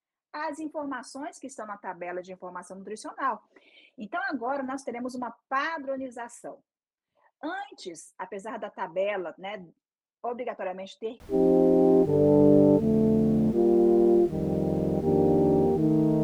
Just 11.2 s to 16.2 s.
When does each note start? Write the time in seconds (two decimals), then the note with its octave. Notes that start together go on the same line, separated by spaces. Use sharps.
11.31 F3 C4 D#4 G4
12.05 G2 D3 G3 D4 A4
12.79 F2 D3 A3
13.53 G3 A#3 F4
14.27 F2 D#3 G3
15.02 F2 D#3 A#3 D4 G4
15.75 D#3 A3 D#4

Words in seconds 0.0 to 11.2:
as informações que estão na tabela de informação nutricional. Então, agora nós teremos uma padronização. Antes, apesar da tabela, né, obrigatoriamente ter